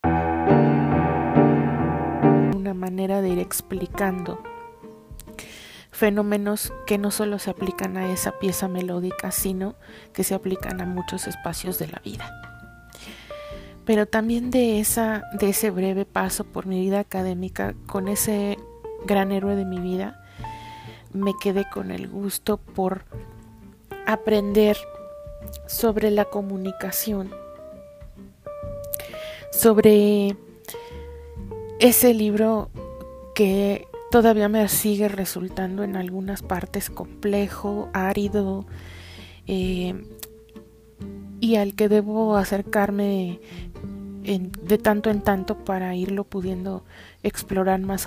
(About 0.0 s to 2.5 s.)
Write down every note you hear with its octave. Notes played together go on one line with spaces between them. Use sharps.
E2
D3 A#3 D4 G4
E2
D3 A#3 D4 G4
E2
D3 A#3 D4 G4